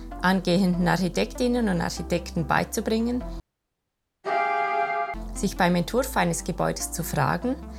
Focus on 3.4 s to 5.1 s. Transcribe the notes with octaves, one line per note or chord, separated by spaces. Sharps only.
G4 G#4 F5